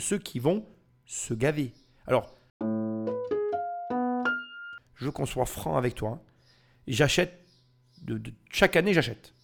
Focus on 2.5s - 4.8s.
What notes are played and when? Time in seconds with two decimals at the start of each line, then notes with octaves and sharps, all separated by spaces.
2.61 A2
3.07 B4
3.31 G#4
3.53 F5
3.90 B3
4.25 F6